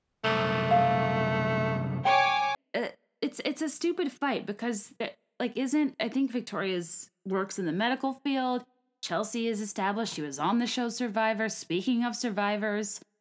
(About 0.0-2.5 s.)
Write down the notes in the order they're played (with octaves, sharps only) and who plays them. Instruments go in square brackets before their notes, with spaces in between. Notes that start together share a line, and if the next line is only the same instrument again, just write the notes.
[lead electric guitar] C2 F#2 [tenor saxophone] A3
[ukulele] F5
[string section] C#5 G#5 D6 [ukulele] G5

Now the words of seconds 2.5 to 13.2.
Uh, it's it's a stupid fight because uh, like isn't I think Victoria's works in the medical field Chelsea is established. She was on the show Survivor. Speaking of survivors,